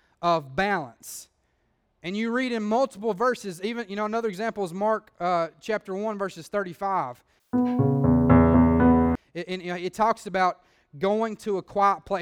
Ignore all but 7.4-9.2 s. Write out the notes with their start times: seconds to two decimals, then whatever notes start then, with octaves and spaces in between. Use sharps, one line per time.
7.53 B3
7.79 C#3
8.04 E2
8.30 E2
8.54 E2
8.80 B3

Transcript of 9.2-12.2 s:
It, and, you know, it talks about going to a quiet place.